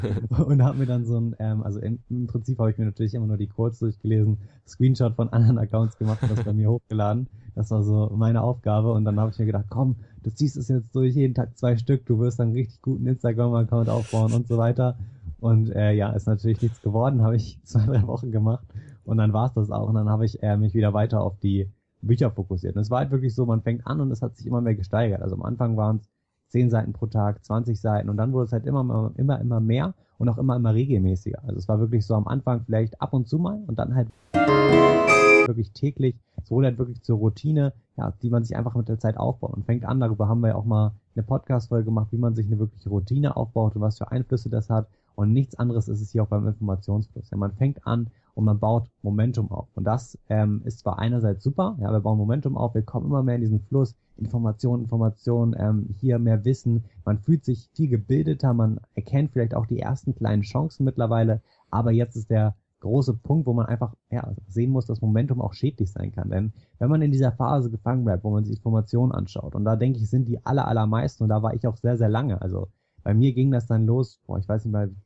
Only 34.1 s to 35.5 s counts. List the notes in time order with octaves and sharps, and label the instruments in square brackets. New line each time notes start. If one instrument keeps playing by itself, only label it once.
[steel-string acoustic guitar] D4 D#4 [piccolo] F5
[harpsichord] C#2 [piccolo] C6
[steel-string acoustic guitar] B3 E4
[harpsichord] C#4 G#4 C5 [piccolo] D7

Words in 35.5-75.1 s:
wirklich täglich. Es wurde halt wirklich zur Routine, ja, die man sich einfach mit der Zeit aufbaut und fängt an. Darüber haben wir ja auch mal eine Podcast-Folge gemacht, wie man sich eine wirkliche Routine aufbaut und was für Einflüsse das hat. Und nichts anderes ist es hier auch beim Informationsfluss. Ja, man fängt an und man baut Momentum auf. Und das ähm, ist zwar einerseits super, ja, wir bauen Momentum auf, wir kommen immer mehr in diesen Fluss, Information, Information, ähm, hier mehr Wissen, man fühlt sich viel gebildeter, man erkennt vielleicht auch die ersten kleinen Chancen mittlerweile, aber jetzt ist der große Punkt, wo man einfach ja, sehen muss, dass Momentum auch schädlich sein kann. Denn wenn man in dieser Phase gefangen bleibt, wo man sich Informationen anschaut, und da denke ich, sind die aller, allermeisten, und da war ich auch sehr, sehr lange. Also bei mir ging das dann los, boah, ich weiß nicht mehr,